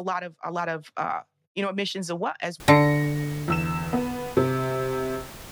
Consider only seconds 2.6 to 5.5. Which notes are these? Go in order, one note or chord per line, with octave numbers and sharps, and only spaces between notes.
D3 A#6 C#7
E2 E6 E7
B3
C3